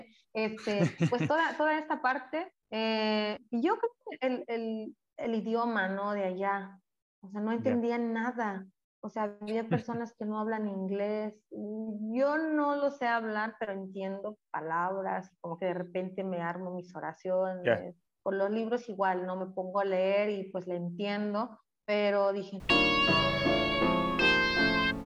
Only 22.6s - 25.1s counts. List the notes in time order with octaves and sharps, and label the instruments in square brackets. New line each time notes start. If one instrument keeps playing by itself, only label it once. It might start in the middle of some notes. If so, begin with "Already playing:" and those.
[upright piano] D#3 G3 A#3 D4 F4 [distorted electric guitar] C#5
[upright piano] F#2 C#3 E3 G3
E3 A3 D4 F4
F3 G#3 C4 E4
[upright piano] F3 A#3 D#4 G4 [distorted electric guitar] C5
[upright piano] A2 F3 A3 C#4 F4